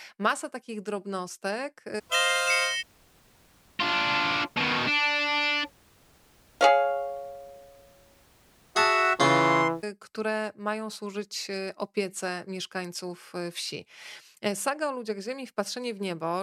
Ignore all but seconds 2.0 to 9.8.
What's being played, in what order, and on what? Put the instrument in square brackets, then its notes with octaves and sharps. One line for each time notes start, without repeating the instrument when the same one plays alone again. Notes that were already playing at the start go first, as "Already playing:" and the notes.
[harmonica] C5 D#5 F5 [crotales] A#6 E7 G7
[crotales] C#7 E7
[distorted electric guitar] D4 F4
B2 D#3
D4
[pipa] G#4 C#5 F5
[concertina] F#4 E5 F#5 [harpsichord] G#4 G#5 A5
[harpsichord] C#3 C#4 F4 [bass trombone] E3 [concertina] C6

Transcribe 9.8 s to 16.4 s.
które mają służyć opiece mieszkańców wsi. E, saga o ludziach Ziemi, Wpatrzenie w niebo